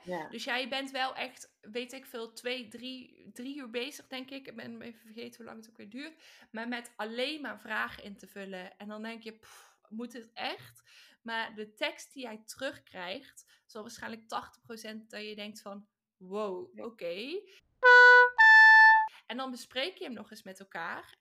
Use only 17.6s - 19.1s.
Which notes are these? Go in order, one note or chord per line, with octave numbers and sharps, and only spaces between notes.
B4
A5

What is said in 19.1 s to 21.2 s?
En dan bespreek je hem nog eens met elkaar.